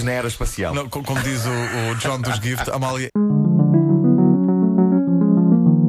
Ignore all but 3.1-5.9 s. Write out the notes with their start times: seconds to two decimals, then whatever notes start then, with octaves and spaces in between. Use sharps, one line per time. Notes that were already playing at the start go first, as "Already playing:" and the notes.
3.16 G#3
3.30 D3
3.45 F3
3.59 D3
3.74 E4
3.89 F#3
4.04 B3
4.18 F#3
4.34 C#4
4.48 F#3
4.62 A3
4.78 F#3
4.92 C#4
5.08 F3
5.21 G#3
5.37 F3
5.52 A#3
5.66 D#3